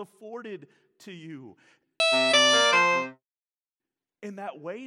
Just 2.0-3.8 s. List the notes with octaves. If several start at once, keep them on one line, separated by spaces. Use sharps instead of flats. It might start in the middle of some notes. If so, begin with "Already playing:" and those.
Already playing: E5
C3
C3 D5
A#3
F3 C5
C3